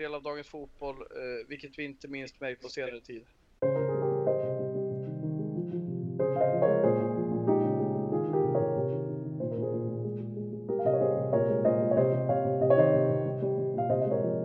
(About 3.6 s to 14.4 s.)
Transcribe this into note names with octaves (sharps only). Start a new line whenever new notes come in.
C#3 C5
C#3 A#4
G#4
G3
G4 A#4
G3
G3 C5 D#5
C3
G3
G3
C3
D#3
D#3
G#3
F3
F3
C3
C3
C#3 G#4 C5
C#3 F5
C5 D#5
F3
A#4 C#5
G#3
A#2 G#4 C5
A#2
F3
A#2
G#3 D#4 G4
C#3
G#3
G#3
D#3 F4 G#4
D#3
G4 A#4
C3
A#4 C#5
C3
C3
D#3
D#3
D#3
A#2 C5
A#4
A#2
G#4 C5
A#2
A#2
G#3
G#3
G#3
G#3
G3 G4 A#4
F5
C3 D#5
C#5
G3 G#4 C5
C3
A#2 A#4 C#5
G#3
A#2 C5 D#5
G#3
C#5
C3 C5 D#5
C3
C3 C#5 F5
C3
C3 D#5
C#5
D#3 C5 D#5
C3
C3
G3
G3
G3
A#2 F5
C3 C5 D#5
G#3 D#5
A#4 C#5
F3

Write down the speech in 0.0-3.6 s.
del av dagens fotboll, eh, vilket vi inte minst märkt på senare tid.